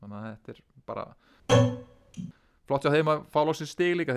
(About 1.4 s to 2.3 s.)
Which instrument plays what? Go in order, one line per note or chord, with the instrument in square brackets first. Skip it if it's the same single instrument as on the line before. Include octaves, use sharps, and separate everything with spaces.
[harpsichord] C4 B4 C#5 A5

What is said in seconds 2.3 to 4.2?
flott hjá þeim að fá lóksins stig líka.